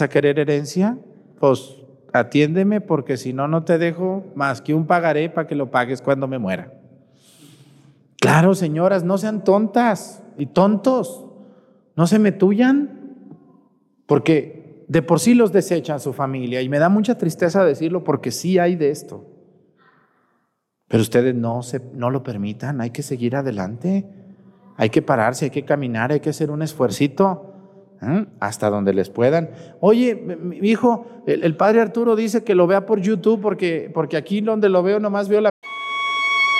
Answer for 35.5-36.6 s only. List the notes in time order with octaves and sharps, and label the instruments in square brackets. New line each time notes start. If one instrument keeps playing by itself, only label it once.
[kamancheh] C#6